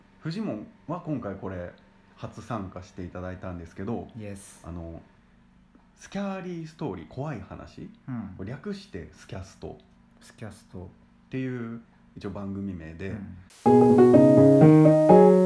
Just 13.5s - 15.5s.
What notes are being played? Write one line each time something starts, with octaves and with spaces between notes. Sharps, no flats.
B2 G#4
G#4
B2
F#4
C#3 D#4
C#3
D#3
D#4
F#3 G#4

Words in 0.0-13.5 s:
フジモンは今回これ 初参加していただいたんですけど yes あの scary story 怖い話うん。略してスキャスト。スキャスト。っていう一応番組名で、うん。